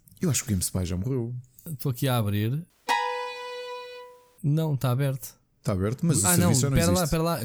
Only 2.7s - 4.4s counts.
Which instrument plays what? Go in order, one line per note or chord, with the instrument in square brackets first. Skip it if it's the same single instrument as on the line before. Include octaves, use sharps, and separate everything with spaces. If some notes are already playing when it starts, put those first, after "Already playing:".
[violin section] B4 [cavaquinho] G#5 A#5 B5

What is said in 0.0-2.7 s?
Eu acho que o GameSpy já morreu. Estou aqui a abrir.